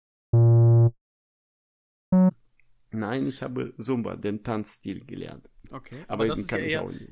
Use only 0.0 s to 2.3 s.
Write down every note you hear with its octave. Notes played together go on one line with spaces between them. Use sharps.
A#2
F#3